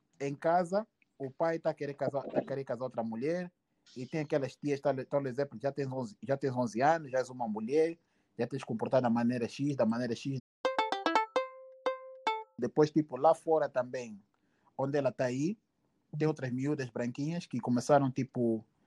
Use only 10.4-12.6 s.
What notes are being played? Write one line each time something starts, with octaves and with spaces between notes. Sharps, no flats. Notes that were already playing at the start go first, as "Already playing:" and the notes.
C5
A4
G4
E4
A4
C5
C5
A4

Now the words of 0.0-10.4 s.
em casa o pai está querendo casar, tá querendo casar outra mulher, e tem aquelas tias, tá, por exemplo, já tens 11, já tens 11 anos, já és uma mulher, já tens que comportar da maneira X, da maneira X.